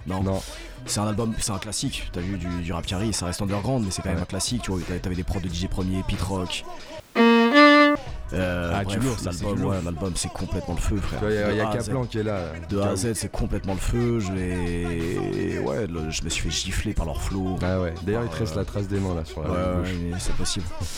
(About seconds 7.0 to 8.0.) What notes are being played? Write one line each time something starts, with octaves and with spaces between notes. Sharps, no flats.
A#3
D4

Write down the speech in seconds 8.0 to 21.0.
Euh, Ah, du bref, lourd, ça, c'est l'album, du lourd. ouais, l'album, c'est complètement le feu, frère. Il y a. Kaplan qui est là. De A à. Z, c'est complètement le feu. Je vais, ouais, le- je me suis fait gifler par leur flow. Ah ouais, d'ailleurs il te Euh, la trace des mains là sur la Ouais, c'est possible.